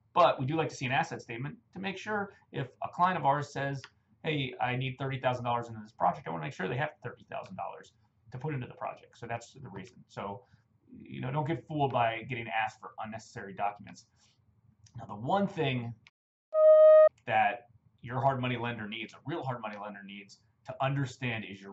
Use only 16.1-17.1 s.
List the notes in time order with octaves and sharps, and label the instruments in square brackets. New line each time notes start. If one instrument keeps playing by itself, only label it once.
[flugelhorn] D#5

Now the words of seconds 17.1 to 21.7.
that your hard money lender needs, a real hard money lender needs to understand is your